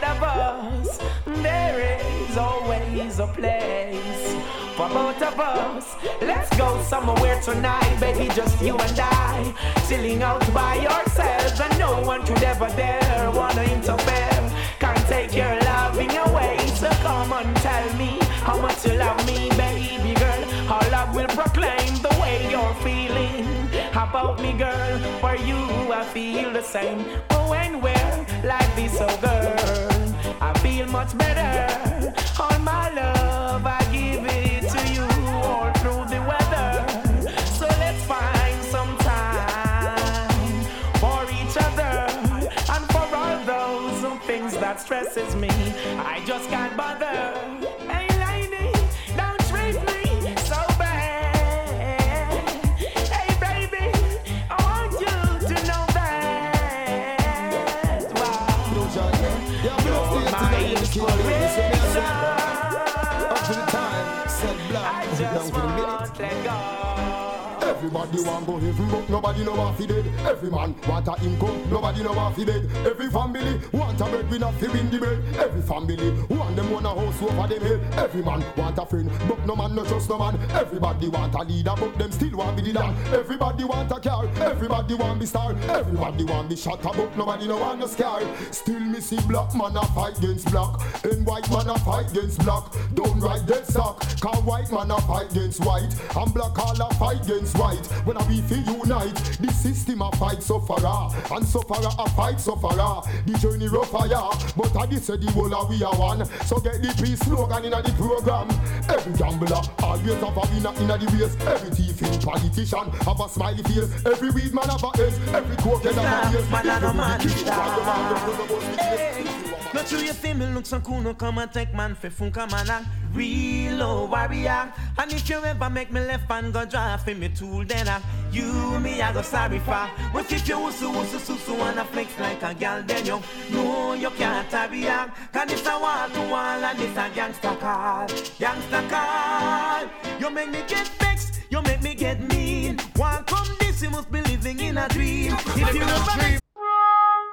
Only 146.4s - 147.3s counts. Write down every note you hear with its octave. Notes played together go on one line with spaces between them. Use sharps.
G#4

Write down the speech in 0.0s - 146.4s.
of us. There is always a place for both of us. Let's go somewhere tonight, baby, just you and I. Chilling out by ourselves, and no one could ever dare wanna interfere. Can't take your loving away, so come and tell me how much you love me, baby girl. Our love will proclaim the way you're feeling How about me, girl. For you, I feel the same. But when we're like this, oh girl, stresses me. I just can't bother. Everybody want go heaven, but nobody know what fi dead. Every man want a income, nobody know what fi beg. Every family want a breadwinner fi win the bread. Every family want them one a house over them head. Every man want a friend, but no man no trust no man. Everybody want a leader, but them still want be leader. Everybody want a car, everybody want be star. Everybody want be shot, but nobody no want no scar. Still me see black man a fight against black, and white man a fight against black. Don't write dead sock, cause white man a fight against white, and black all a fight against white. When a we feel unite, the system a fight sufferer, ah, and sufferer ah, a fight so sufferer. Ah. The journey rough fire, but I did say the whole we are one. So get the peace slogan in the program. Every gambler always have a winner in the race. Every thief in politician have a smiley face. Every weed man have a ace. Every cokehead have a ace. Man and a man Every No true you feel me look so cool, no come and take man for fun come and real low warrior. And if you ever make me left and go drive for me tool, then I you me I go sorry for. But if you usu usu susu wanna flex like a gal, then you know you can't hurry up. Cause this a wall to wall and this a gangster call, gangster call. You make me get vexed, you make me get mean. One come this, you must be living in a dream. If you ever make